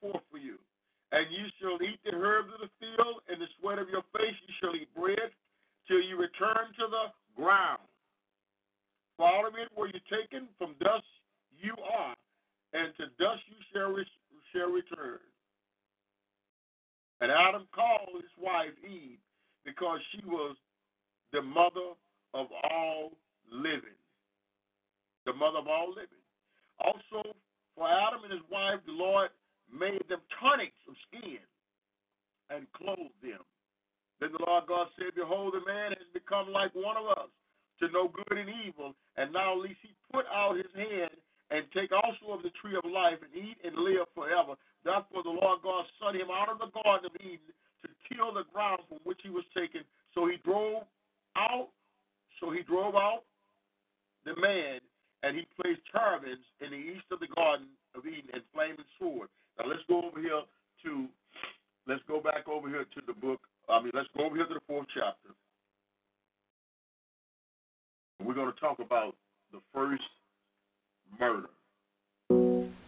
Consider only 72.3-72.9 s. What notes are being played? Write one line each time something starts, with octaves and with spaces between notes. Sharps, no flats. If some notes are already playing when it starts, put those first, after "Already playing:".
Already playing: F#3 B3